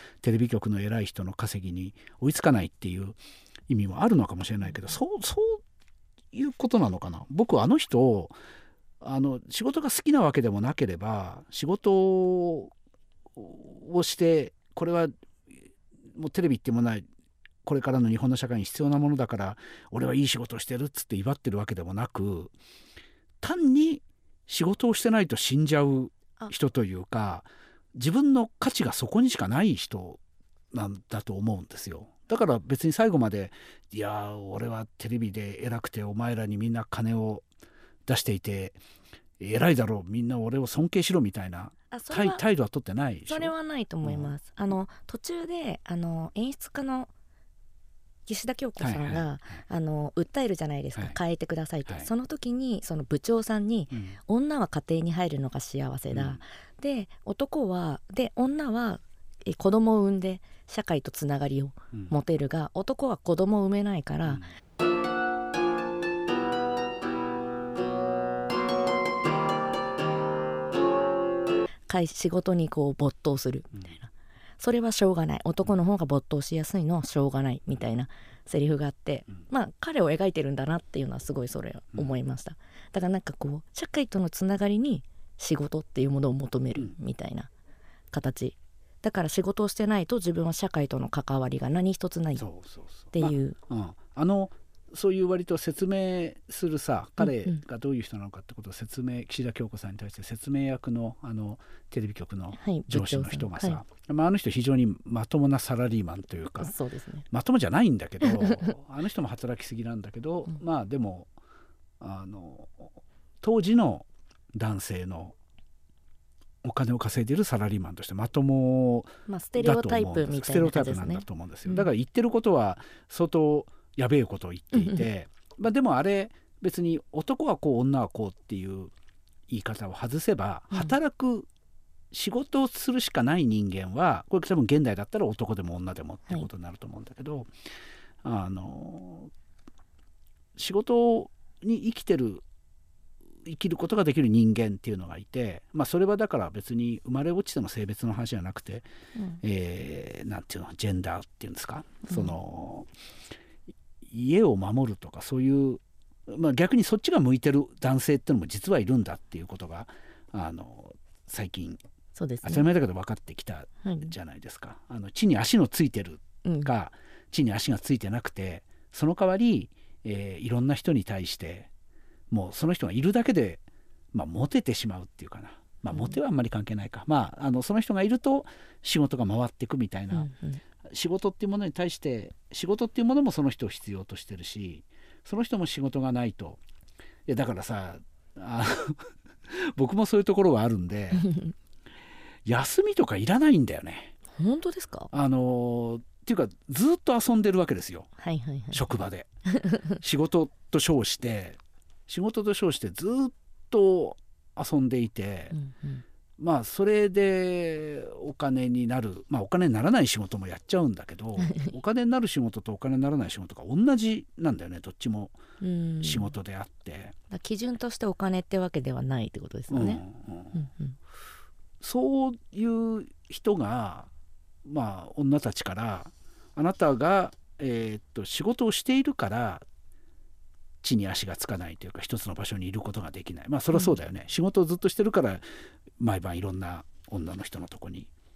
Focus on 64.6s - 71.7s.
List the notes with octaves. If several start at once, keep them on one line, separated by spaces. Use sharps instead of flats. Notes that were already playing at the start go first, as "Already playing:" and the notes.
F3 A#3 D4 E5
F#5
F3 A#3 D4 G#5
A5
A5
B2 G3 B3 E4 A#5
B5
A#5
B2 G3 B3 E4
B2 F#3 A#3
B2 F#3 A#3 C6
C#6
C6
C6
C3 D#3 G3 A#3
D5
D5
C3 D#3 G3 A#3
C3 F3 A3 C#4
C3 F3 A3 C#4 E5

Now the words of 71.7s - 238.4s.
会仕事にこう没頭するみたいな、それはしょうがない。男の方が没頭しやすいのはしょうがないみたいなセリフがあって、うん。まあ彼を描いてるんだなっていうのはすごいそれ思いました、だからなんかこう社会とのつながりに仕事っていうものを求めるみたいな形。だから仕事をしてないと自分は社会との関わりが何一つないっていう、あのそういう割と説明するさ彼うんうん。がどういう人なのかってことを説明岸田京子さんに対して説明役のあのテレビ局のはい上司の人がさ、部長さまあ、あの人非常にまともなサラリーマンというかそうですね。まともじゃないんだけどあの人も働きすぎなんだけど、まあでもあの当時の男性のお金を稼いでるサラリーマンとしてまともまあステレオタイプみステレオタイプなんだと思うんですよ、うん。だから言ってることは相当やべえことを言っていて、まあでもあれ別に男はこう女はこうっていう言い方を外せばうん。働く仕事をするしかない人間はこれ多分現代だったら男でも女でもっていうことになると思うんだけど、あの仕事に生きてる生きることができる人間っていうのがいて、まあ、それはだから別に生まれ落ちての性別の話じゃなくて、うん。えーなんていうのジェンダーっていうんですか、その家を守るとかそういう、まあ、逆にそっちが向いてる男性っていうのも実はいるんだっていうことがあの最近そうですね。当たり前だけど分かってきたはいじゃないですか。あの地に足のついてるうん。が地に足がついてなくてその代わり、えーいろんな人に対してもうその人がいるだけで、まあ、モテてしまうっていうかな、まあ、モテはあんまり関係ないか、まあ、あのその人がいると仕事が回っていくみたいな、うんうん仕事っていうものに対して仕事っていうものもその人を必要としてるしその人も仕事がないと。いやだからさあの僕もそういうところがあるんで休みとかいらないんだよね。本当ですか？あのっていうかずっと遊んでるわけですよ。はいはいはい。職場で。仕事と称して仕事と称してずっと遊んでいて、うんうんまあそれでお金になるまあお金にならない仕事もやっちゃうんだけどお金になる仕事とお金にならない仕事が同じなんだよね。どっちもうん。仕事であって、だ基準としてお金ってわけではないってことですうんよね。うんうんうん。そういう人がまあ女たちからあなたが、えーっと仕事をしているから地に足がつかないというか一つの場所にいることができない。まあそれはそうだよね、仕事をずっとしてるから毎晩いろんな女の人のとこに